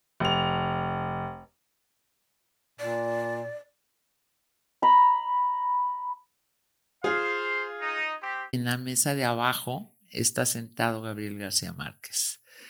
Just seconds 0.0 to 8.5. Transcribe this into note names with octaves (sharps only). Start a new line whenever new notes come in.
F1 F7
A#2 D5
A#5 B5
F4 G#4 C5 F5
D#4
C4 G4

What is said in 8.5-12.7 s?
en la mesa de abajo está sentado Gabriel García Márquez.